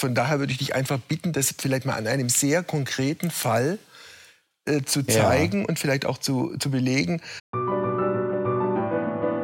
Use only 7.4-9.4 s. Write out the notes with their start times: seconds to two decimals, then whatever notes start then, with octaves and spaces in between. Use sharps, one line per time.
7.53 B2 D6
7.68 G3 D4 B5
7.83 B2 D6
7.98 G3 D4 E6
8.14 B2
8.30 G3 D4
8.45 B2 D6
8.60 G3 D4 A5
8.75 A2 G5
8.91 E3 B3 D4 B4
9.06 A2
9.21 E3 B3 D4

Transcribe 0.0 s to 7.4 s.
Von daher würde ich dich einfach bitten, das vielleicht mal an einem sehr konkreten Fall äh, zu zeigen ja. und vielleicht auch zu, zu belegen,